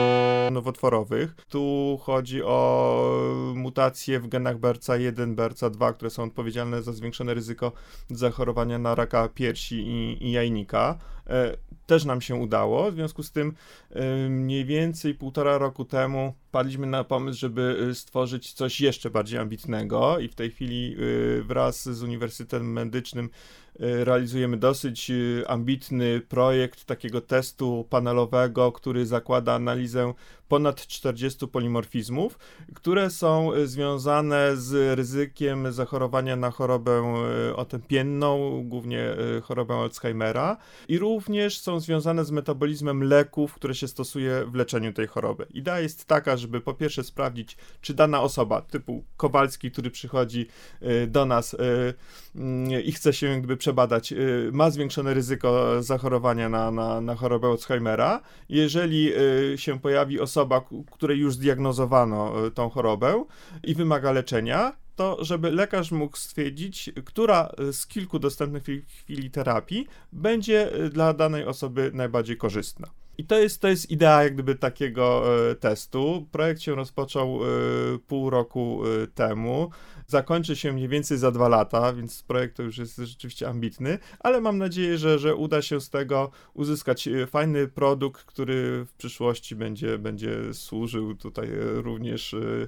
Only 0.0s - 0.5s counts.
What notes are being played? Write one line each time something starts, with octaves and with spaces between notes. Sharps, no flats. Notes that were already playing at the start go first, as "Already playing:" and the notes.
Already playing: B2 B3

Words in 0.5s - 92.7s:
nowotworowych. Tu chodzi o mutacje w genach BRCA1, BRCA2, które są odpowiedzialne za zwiększone ryzyko zachorowania na raka piersi i, i jajnika. Też nam się udało, w związku z tym mniej więcej półtora roku temu padliśmy na pomysł, żeby stworzyć coś jeszcze bardziej ambitnego i w tej chwili y, wraz z Uniwersytetem Medycznym y, realizujemy dosyć y, ambitny projekt takiego testu panelowego, który zakłada analizę ponad 40 polimorfizmów, które są związane z ryzykiem zachorowania na chorobę otępienną, głównie chorobę Alzheimera i również są związane z metabolizmem leków, które się stosuje w leczeniu tej choroby. Idea jest taka, żeby po pierwsze sprawdzić, czy dana osoba typu Kowalski, który przychodzi do nas mm, i chce się jakby przebadać, ma zwiększone ryzyko zachorowania na, na, na chorobę Alzheimera. Jeżeli się pojawi osoba, której już zdiagnozowano tą chorobę i wymaga leczenia, to żeby lekarz mógł stwierdzić, która z kilku dostępnych w chwili terapii będzie dla danej osoby najbardziej korzystna. I to jest, to jest idea jak gdyby takiego e, testu. Projekt się rozpoczął e, pół roku e, temu. Zakończy się mniej więcej za dwa lata, więc projekt to już jest rzeczywiście ambitny, ale mam nadzieję, że, że uda się z tego uzyskać fajny produkt, który w przyszłości będzie, będzie służył tutaj również